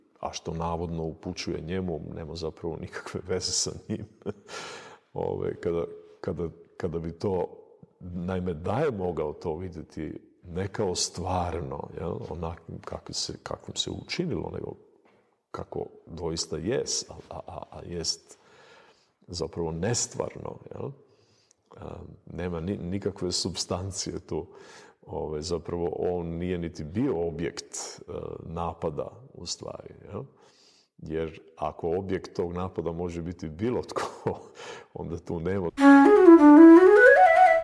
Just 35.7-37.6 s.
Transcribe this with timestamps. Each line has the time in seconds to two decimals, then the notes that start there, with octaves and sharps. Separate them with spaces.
35.78 C#4
36.06 G#4
36.17 F#4
36.26 E4
36.38 D4
36.57 E4
36.77 F#4
36.87 G#4
36.96 B4
37.07 C#5
37.17 F#5
37.26 E5
37.37 F#5
37.47 E5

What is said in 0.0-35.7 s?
a što navodno upućuje njemu, nema zapravo nikakve veze sa njim. Ove, kada, kada, kada bi to, naime da je mogao to vidjeti ne kao stvarno, jel, onakvim kakvim se, kakvim se učinilo, nego kako doista jest, a, a, a jest zapravo nestvarno, jel? nema nikakve substancije tu. Ove, zapravo on nije niti bio objekt e, napada u stvari. Jel? Jer ako objekt tog napada može biti bilo tko, onda tu nema